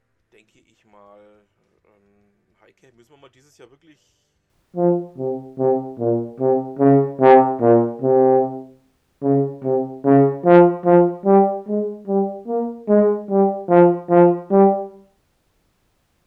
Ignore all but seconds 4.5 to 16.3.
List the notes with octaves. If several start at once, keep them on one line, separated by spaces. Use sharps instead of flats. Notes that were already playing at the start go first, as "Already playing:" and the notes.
F3
C3
C3
A#2
C3
C#3
C3
A#2
C3
C#3
C3
C#3
F3
F3
G3
G#3
G3
A#3
G#3
G3
F3
F3
G3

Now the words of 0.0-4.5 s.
denke ich mal, ähm, Heike, müssen wir mal dieses Jahr wirklich